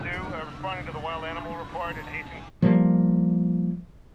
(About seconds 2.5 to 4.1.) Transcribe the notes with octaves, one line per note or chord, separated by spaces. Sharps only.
F3 G3 A#3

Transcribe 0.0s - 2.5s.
uh, responding to the wild animal report at Hastings